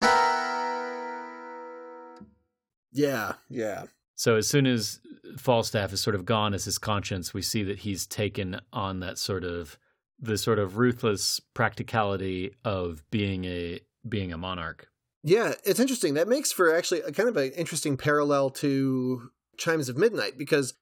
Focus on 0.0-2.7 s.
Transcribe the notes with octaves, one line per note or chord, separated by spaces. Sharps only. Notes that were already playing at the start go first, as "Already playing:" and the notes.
B3 E4 A#4 F#5 G5 B5